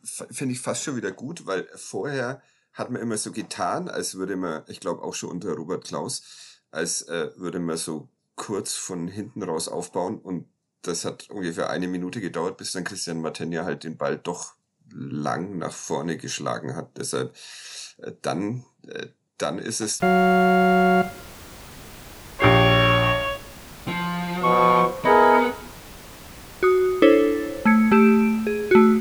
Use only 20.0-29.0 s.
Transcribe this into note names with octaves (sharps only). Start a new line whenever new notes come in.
F#3 F5
A#1 G4 C#5 C7
F3
B2 C5 C#6
B3 E4 G#4 A#4 D#5
F#4 D#6
D4 E4 A4 C5 C#5
A3 G#6 C#7
A3 G4 D7 E7
G#4
A3 F#4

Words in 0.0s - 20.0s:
finde ich fast schon wieder gut, weil vorher hat man immer so getan, als würde man, ich glaube auch schon unter Robert Klaus, als äh, würde man so kurz von hinten raus aufbauen und das hat ungefähr eine Minute gedauert, bis dann Christian Martenia halt den Ball doch lang nach vorne geschlagen hat. Deshalb äh, dann, äh, dann ist es